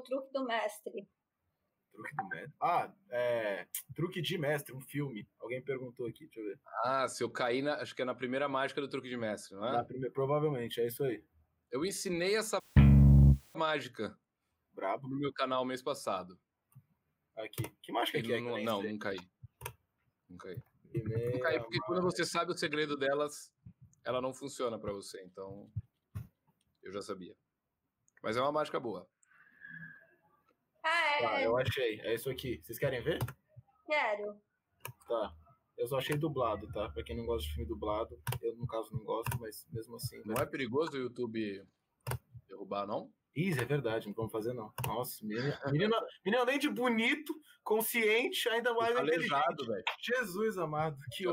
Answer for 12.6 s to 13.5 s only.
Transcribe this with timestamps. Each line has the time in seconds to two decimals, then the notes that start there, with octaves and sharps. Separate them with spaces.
12.76 C#2 A#2